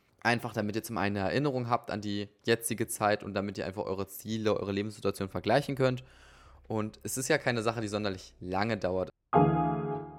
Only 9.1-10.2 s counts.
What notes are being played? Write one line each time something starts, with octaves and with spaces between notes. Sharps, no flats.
D2 E3 G#4 F5 G#5 D#6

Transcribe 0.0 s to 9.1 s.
Einfach damit ihr zum einen eine Erinnerung habt an die jetzige Zeit und damit ihr einfach eure Ziele, eure Lebenssituation vergleichen könnt. Und es ist ja keine Sache, die sonderlich lange dauert.